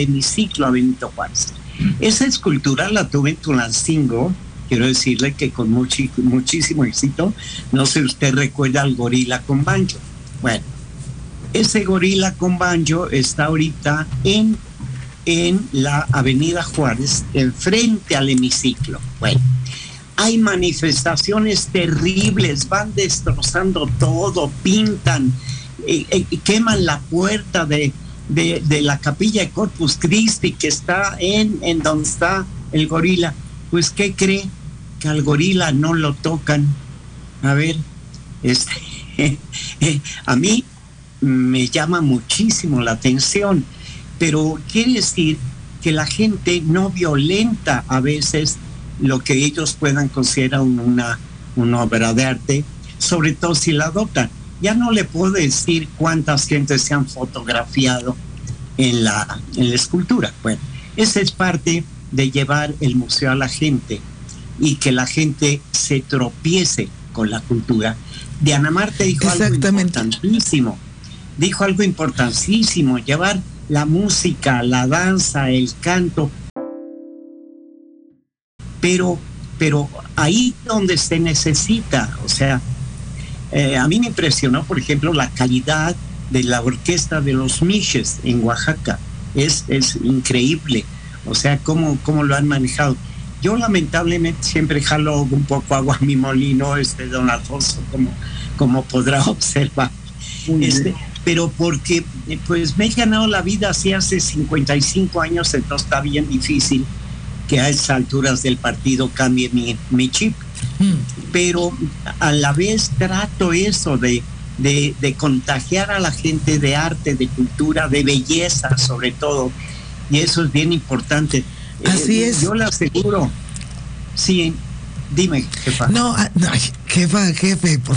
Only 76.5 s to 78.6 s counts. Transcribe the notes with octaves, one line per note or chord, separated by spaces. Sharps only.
C4 D4 E4